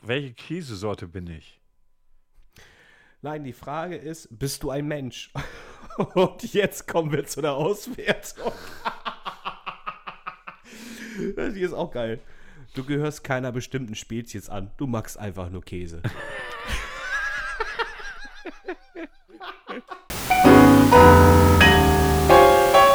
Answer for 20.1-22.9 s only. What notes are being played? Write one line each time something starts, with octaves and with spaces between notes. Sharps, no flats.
F#5 D7
G#1 B3 C#4 F#4 G#4
F1 D2 B3 B4 A#5
D#1 C#2 G#6 A#6 D#7 F#7
F4 G4 C5 C#5 G#5
C#5 E5 G5